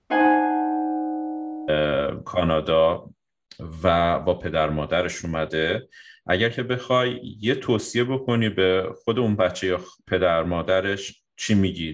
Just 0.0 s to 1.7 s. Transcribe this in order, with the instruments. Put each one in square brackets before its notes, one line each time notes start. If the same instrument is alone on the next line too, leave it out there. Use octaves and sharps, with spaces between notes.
[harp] D4 D#4 C5 F#5 G#5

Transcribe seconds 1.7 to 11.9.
کانادا و با پدر مادرش اومده اگر که بخوای یه توصیه بکنی به خود اون بچه یا پدر مادرش چی میگی؟